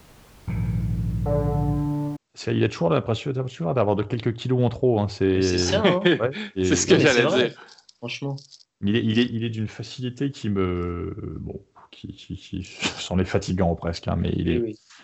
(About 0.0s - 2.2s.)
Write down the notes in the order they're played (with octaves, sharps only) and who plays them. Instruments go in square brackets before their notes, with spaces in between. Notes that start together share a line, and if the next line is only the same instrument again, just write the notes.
[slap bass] A#1 G#2 D#3
[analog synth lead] D3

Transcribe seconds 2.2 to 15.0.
Il a toujours l'impression d'avoir de quelques kilos en trop. Hein. C'est ça. Hein. c'est ce que j'allais dire. Franchement. Il est, il est, il est d'une facilité qui me. Bon, qui, qui, s'en est fatigant presque, hein, mais il est.